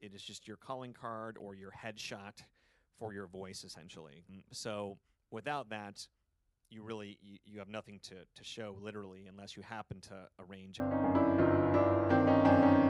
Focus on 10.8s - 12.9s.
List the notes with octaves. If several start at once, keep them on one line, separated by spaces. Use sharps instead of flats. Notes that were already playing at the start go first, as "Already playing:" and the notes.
Already playing: G1 C4 D4
C#4 D#4
F#2
D4 E4
G1 D#4 F4
G1 D4 E4
D#3 C4 D4
C#4 D#4
F#2 C4 D4
D4
C#4 D#4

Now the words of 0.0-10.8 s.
it is just your calling card or your headshot for your voice, essentially. Mm, So without that, you really you, you have nothing to, to show literally unless you happen to arrange